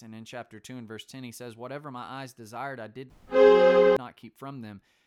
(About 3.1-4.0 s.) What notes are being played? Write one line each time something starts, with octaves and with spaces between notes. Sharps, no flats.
F#3 C4 G#4 C5